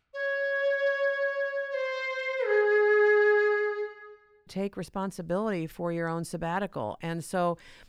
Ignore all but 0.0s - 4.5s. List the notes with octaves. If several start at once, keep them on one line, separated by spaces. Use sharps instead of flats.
C#5
C#5
C5
G#4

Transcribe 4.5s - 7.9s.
take responsibility for your own sabbatical. And so